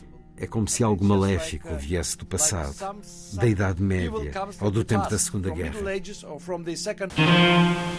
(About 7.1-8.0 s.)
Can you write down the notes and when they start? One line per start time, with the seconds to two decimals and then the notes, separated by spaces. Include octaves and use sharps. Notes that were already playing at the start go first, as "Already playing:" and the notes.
7.18 D#3
7.27 F3